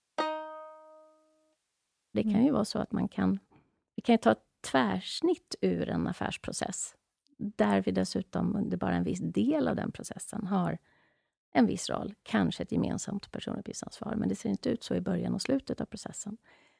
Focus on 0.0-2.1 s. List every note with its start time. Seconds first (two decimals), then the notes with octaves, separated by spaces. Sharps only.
0.18 D#4 D#5